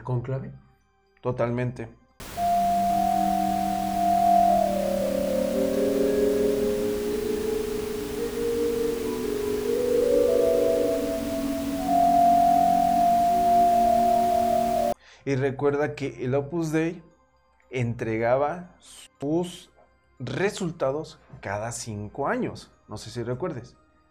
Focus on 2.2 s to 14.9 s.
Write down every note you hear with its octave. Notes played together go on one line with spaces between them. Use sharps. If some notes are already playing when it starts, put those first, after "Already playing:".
G3 F5
G3
D#4
D#4 F#5
G3
G3
D#4
G3
D#4
D#4 F5
G3 F#5
F5
G3 E5
F4 D#5
A#3 D5
C#5
F4
C#4 C5
A#3
C5
A#3
C#4 G4
C#4 G#4
G4
F4
A#3 G#4
A#3
A#3
G#3
D4
F4
B3 A4
G#3
A4
G#3
G#3
F4
D4
B3 A#4
B3
A#4
D4
B3 A4
F#4
A4
B3
B3 G#4
B3
A4
B3
A#4
D4 B4
F#4
C#5
D4
F#4 E5
B3
E5
D4
C#4
A#3
A#3
C#4
C#4
F#3
F#5
F#3 F5
A#3
F5
A#3
A#3 F#5
F#3
A#3
D4 F5
A#3
F#4
A#3 F5
A#3
E5
A#3
F#4 F5
A#3
E5
A#3
A#3 D#5
A#3
D5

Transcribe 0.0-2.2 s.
cónclave? Totalmente.